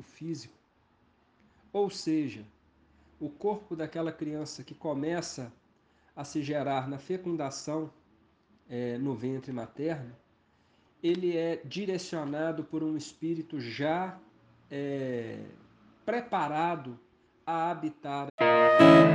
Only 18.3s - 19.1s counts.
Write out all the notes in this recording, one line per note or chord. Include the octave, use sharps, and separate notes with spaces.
F4 A#4 D#5
D3 E3 A3 C#4 E4